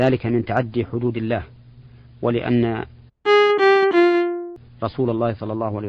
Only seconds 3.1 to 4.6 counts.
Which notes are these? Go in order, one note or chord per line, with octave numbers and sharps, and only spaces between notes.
G#4
G4
F4